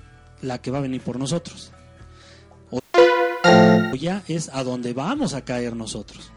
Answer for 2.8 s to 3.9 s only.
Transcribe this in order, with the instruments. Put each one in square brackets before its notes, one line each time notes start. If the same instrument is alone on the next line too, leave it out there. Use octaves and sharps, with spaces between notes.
[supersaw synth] F4 B4
[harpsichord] A2 F3 [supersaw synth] F6 A#6